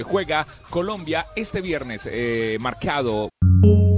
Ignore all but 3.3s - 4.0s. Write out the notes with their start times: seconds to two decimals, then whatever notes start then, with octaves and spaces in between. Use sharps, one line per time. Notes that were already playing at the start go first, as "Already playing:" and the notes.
3.42 F#2
3.63 G#3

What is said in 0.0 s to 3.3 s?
juega Colombia este viernes. eh, marcado,